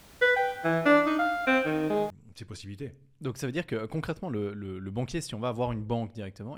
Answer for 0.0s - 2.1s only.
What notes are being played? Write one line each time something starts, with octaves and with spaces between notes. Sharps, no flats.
B4
G5
E3
D4
D#4
F5
C4
D#3
G#3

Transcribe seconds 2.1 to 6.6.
ces possibilités. Donc ça veut dire que concrètement, le, banquier, si on va avoir une banque directement,